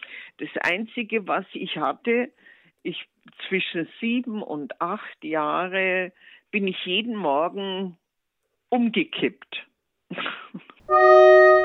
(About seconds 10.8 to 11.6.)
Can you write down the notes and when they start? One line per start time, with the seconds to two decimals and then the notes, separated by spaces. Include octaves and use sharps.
10.91 F#4 D#5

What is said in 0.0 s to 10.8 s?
Das Einzige, was ich hatte, ich zwischen sieben und acht Jahre bin ich jeden Morgen umgekippt